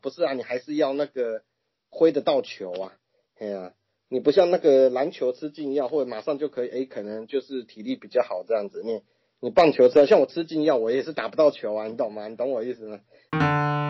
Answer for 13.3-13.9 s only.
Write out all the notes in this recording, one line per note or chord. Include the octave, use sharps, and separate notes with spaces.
D#3
D3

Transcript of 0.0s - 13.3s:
不是啊，你还是要那个挥得到球啊，哎呀，你不像那个篮球吃禁药，或者马上就可以，哎，可能就是体力比较好这样子。你你棒球吃，像我吃禁药，我也是打不到球啊，你懂吗？你懂我意思吗？